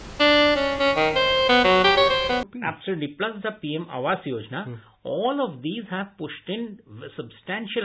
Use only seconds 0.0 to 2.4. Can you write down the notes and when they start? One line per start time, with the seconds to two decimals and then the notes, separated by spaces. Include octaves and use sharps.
0.20 D4
0.56 C#4
0.79 C#4
0.96 D#3
1.16 C5
1.49 B3
1.64 F#3
1.84 G4
1.97 C#5
2.10 C5
2.29 B3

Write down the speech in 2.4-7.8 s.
rupees. Absolutely. Plus the PM Awas Yojana. Hmm. All of these have pushed in a substantial